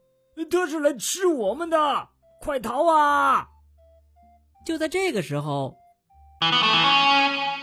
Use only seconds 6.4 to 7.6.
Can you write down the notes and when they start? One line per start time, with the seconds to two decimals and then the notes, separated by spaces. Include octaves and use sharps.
6.42 E3
6.52 B3
6.63 A3
6.73 E3
6.84 C#4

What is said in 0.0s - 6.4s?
他是来吃我们的！快逃啊！就在这个时候，